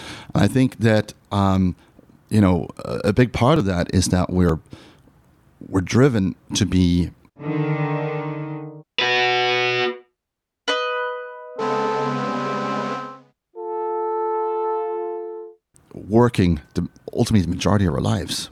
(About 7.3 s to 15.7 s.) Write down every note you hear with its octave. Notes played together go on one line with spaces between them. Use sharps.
D3 D#3
F#4 B4
B4 D#5
C#3 G#3 B3 C4 A4
G3
F4 A4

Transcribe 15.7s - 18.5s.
working the, ultimately the majority of our lives.